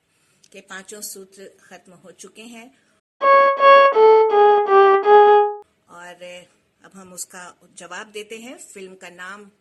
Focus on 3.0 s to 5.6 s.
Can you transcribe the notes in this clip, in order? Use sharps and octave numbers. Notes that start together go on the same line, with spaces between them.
C#5
C#5
A4
G#4
G4
G#4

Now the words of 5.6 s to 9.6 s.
और अब हम उसका जवाब देते हैं। फ़िल्म का नाम